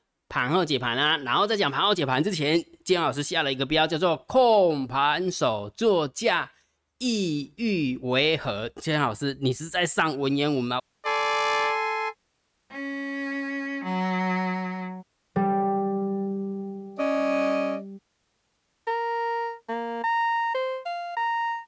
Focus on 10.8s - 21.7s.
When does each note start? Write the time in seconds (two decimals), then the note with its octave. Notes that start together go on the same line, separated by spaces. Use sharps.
11.05 A4 D5 G#5 C6
12.71 C#4
13.84 F#3
15.36 G3
16.99 C#4 D5 D#5
18.87 A#4
19.69 A#3
20.04 A#5
20.55 C5
20.86 F5
21.17 A#5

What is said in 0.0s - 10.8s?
盘后解盘啊。然后在讲盘后解盘之前，建老师下了一个标，叫做“控盘手作价意欲为何”。建老师，你是在上文言文吗？